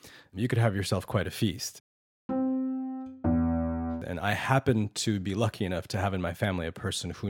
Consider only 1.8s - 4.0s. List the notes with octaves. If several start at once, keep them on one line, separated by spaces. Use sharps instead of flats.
C4
E2